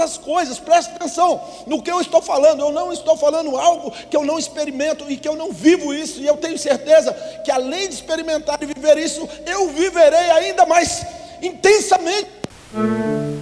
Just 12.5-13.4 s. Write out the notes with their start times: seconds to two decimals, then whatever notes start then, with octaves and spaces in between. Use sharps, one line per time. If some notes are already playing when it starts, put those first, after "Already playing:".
12.74 A#2 A3
13.05 D3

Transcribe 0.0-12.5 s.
as coisas. Preste atenção no que eu estou falando. Eu não estou falando algo que eu não experimento e que eu não vivo isso. E eu tenho certeza que além de experimentar e viver isso, eu viverei ainda mais intensamente